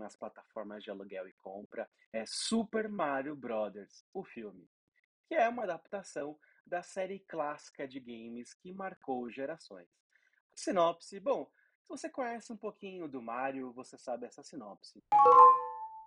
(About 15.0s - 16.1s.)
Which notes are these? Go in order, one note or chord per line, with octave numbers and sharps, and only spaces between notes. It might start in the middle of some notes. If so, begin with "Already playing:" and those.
G#5
C#6
B4
C6
A5